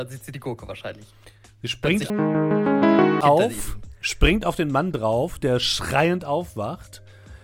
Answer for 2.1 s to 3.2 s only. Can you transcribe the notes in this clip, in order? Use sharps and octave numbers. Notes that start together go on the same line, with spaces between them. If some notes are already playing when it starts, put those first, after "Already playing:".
Already playing: G#3
D#3
D#3
G#3
G#3 C#4
G#3 E4
D#3 F#4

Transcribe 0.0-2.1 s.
dann sieht sie die Gurke wahrscheinlich. Sie springt